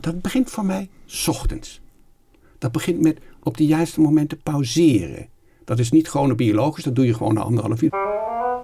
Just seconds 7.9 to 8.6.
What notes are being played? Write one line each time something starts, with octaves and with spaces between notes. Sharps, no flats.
G3
G#3
A3
A#3
B3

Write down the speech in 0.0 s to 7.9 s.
Dat begint voor mij ochtends. Dat begint met op de juiste momenten pauzeren. Dat is niet chronobiologisch, dat doe je gewoon na anderhalf uur.